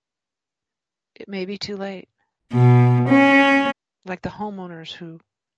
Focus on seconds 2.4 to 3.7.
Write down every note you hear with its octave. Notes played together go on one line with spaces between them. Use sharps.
B2
C#4